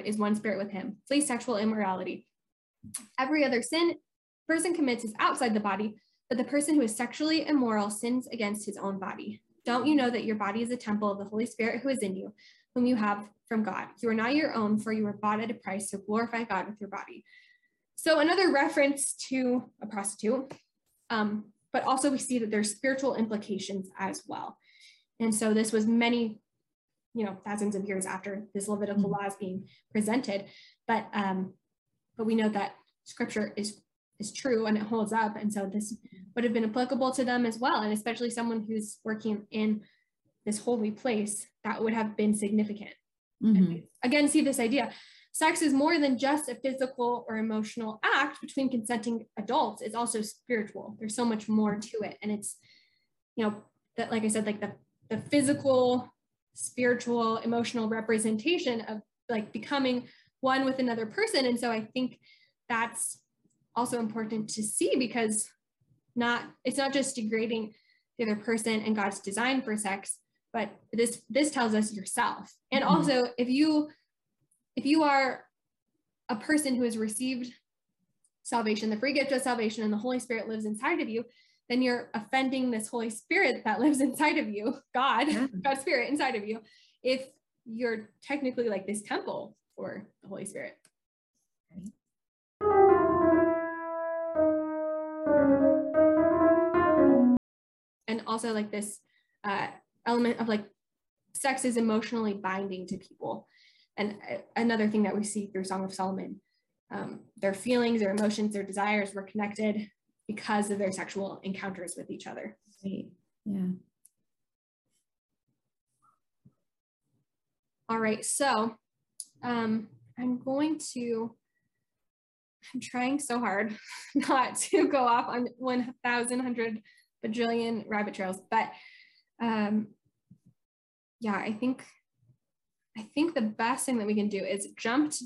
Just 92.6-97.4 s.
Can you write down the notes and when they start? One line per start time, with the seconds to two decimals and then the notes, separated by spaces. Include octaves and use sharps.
92.61 G#4
92.70 G4
92.79 F#4
92.89 F4
92.98 E4
93.09 F4
93.21 E4
93.32 E4
94.35 D#4
95.26 D4
95.37 C#4
95.49 C#4
95.60 D#4
95.94 D#4
96.17 E4
96.31 F4
96.40 E4
96.74 F4
96.85 D#4
96.97 C#4
97.09 B3